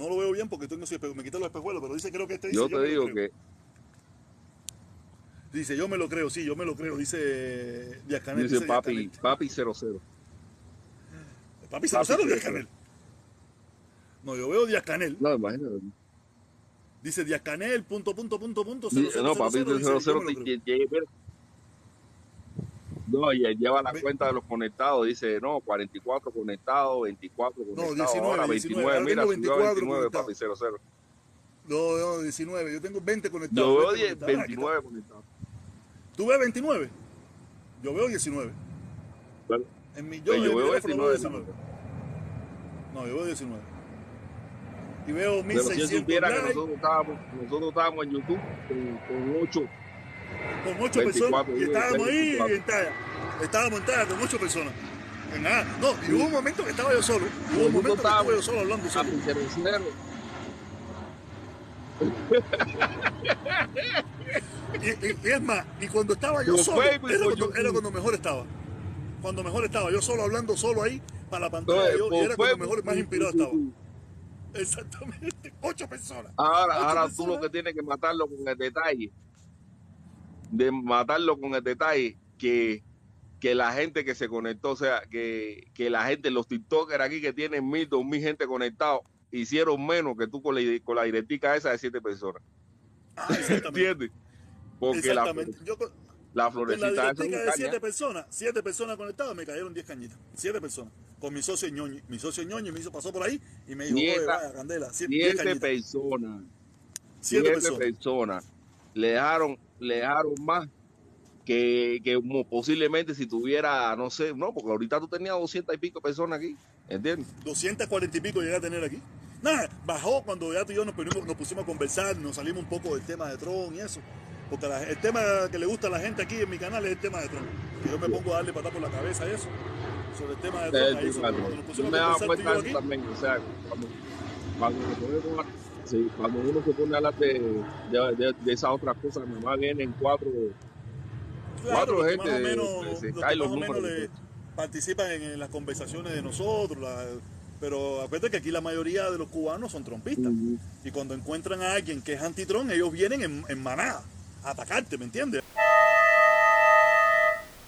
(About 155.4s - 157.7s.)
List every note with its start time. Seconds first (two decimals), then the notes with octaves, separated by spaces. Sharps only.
155.57 D#5 E5 A5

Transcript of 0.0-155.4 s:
No lo veo bien porque tengo, espe- me quité los espejuelos, pero dice creo que este dice yo me te digo que Dice yo me lo creo, sí, yo me lo creo. Dice Díaz Canel. dice Díaz papi, papi 00. Papi, ¿se lo Papi, sabe o sí, Díaz sí. Canel? No, yo veo Díaz Canel. No, imagínate. Dice Díaz Canel, punto, punto, punto, punto. Di- cero, No, cero, papi cero, dice, 00 yo me lo te- creo. lle- lle- No, y él lleva la cuenta de los conectados. Dice, no, 44 conectados, 24 conectados. 19, ahora 19, 29. ahora Mira, tengo subió a 24 29, papi 00. No, no, 19. Yo tengo 20 conectados. Yo veo 20 10, conectados. Ah, 29 conectados. ¿Tú ves 29? Yo veo 19. Bueno, En mi, yo, pues yo veo teléfono veo 29. 19. No, yo veo 19. Y veo Pero si él 1600 supiera que nosotros estábamos, nosotros estábamos en YouTube con, con 8. Con 8 personas 24, y estábamos ahí 24. en talla. Estábamos en talla con 8 personas. En nada. No, y hubo un momento que estaba yo solo. Hubo un momento que estuve yo solo hablando solo. Papi 00. Y, y- y es más, y cuando estaba yo solo, era por cuando, YouTube. era cuando mejor estaba. Cuando mejor estaba, yo solo hablando solo ahí para la pantalla, Entonces, yo, y era cuando mejor, más inspirado estaba. Exactamente, ocho personas. Ahora, Ocho ahora tú lo que tienes que matarlo con el detalle. De matarlo con el detalle que, que la gente que se conectó, o sea, que, que la gente, los TikTokers aquí que tienen mil, dos mil gente conectados, hicieron menos que tú con la, con la directica esa de siete personas. Ah. ¿Entiendes? Porque la, exactamente. Yo con, la con la florecita directica un de siete personas, siete personas conectadas, me cayeron diez cañitas. Siete personas. Con mi socio ñoño. Mi socio ñoño me hizo, pasó por ahí y me dijo, oye, vaya, Candela, siete, Siete personas. Siete siete personas. personas le dejaron, le dejaron más que, que posiblemente si tuviera, no sé, no, porque ahorita tú tenías doscientas y pico personas aquí, ¿entiendes? 240 y pico llegué a tener aquí. Nada, bajó cuando ya tú y yo nos pusimos, nos pusimos a conversar, nos salimos un poco del tema de Tron y eso. Porque la- el tema que le gusta a la gente aquí en mi canal es el tema de Tron. Que yo me pongo a darle patada por la cabeza y eso. Sobre el tema de Tron. ahí, sobre- cuando nos Yo pusimos me a daba conversar tú y cuenta yo de eso aquí, también, o sea, cuando, cuando, sí, cuando uno se pone a hablar de, de, de- de esas otras cosas, nomás vienen cuatro, claro, cuatro gente más o menos, se los caen más números, le participan en, en las conversaciones de nosotros. la- pero acuérdate que aquí la mayoría de los cubanos son trompistas. Y cuando encuentran a alguien que es antitrón, ellos vienen en, en manada a atacarte, ¿me entiendes?